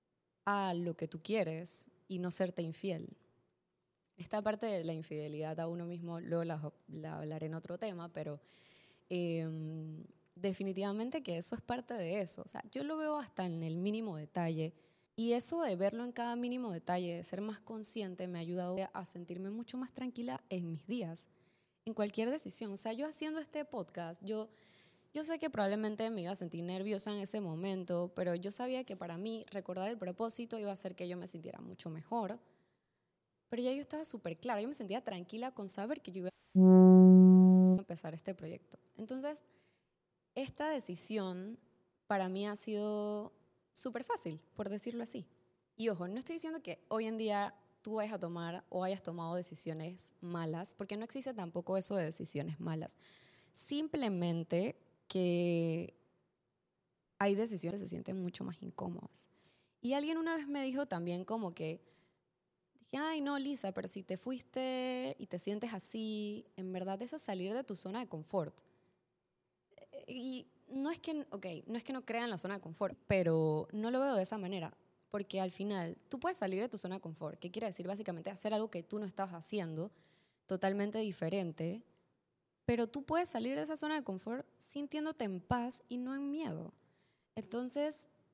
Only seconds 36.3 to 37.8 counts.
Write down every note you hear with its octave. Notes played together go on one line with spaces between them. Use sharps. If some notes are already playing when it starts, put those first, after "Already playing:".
F#3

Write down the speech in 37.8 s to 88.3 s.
a empezar este proyecto. Entonces, esta decisión para mí ha sido súper fácil, por decirlo así. Y ojo, no estoy diciendo que hoy en día tú vayas a tomar o hayas tomado decisiones malas, porque no existe tampoco eso de decisiones malas. Simplemente que hay decisiones que se sienten mucho más incómodas. Y alguien una vez me dijo también como que, dije, ay no, Lisa, pero si te fuiste y te sientes así, en verdad eso es salir de tu zona de confort. Y no es que, okay, no es que no crean la zona de confort, pero no lo veo de esa manera, porque al final tú puedes salir de tu zona de confort, que quiere decir básicamente hacer algo que tú no estás haciendo, totalmente diferente, pero tú puedes salir de esa zona de confort sintiéndote en paz y no en miedo. Entonces,